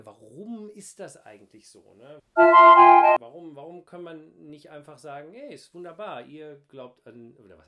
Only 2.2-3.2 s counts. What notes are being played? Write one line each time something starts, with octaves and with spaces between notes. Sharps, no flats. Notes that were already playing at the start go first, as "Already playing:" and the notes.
F4 E5 A5 F6
C6
F4 G5 G#5
D#5 G5 A5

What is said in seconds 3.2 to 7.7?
Warum, warum kann man nicht einfach sagen, hey, ist wunderbar, ihr glaubt an, oder was